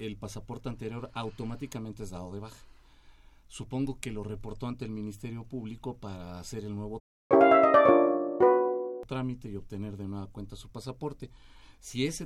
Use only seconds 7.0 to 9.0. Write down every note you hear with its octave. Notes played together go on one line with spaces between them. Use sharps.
C#4 E4 G4 A#4 C#5
F5
E5
D#5
D5
D4 F4 A#4 C#5
F#4 B4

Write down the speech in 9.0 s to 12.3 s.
trámite y obtener de nueva cuenta su pasaporte. Si ese